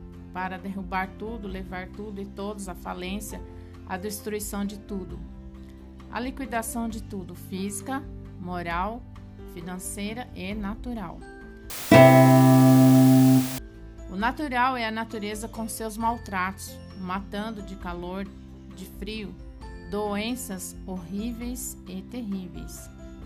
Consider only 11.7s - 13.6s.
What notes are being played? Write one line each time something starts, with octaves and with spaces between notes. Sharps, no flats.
C3 E4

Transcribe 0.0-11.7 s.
para derrubar tudo, levar tudo e todos à falência, à destruição de tudo, a liquidação de tudo, física, moral, financeira e natural.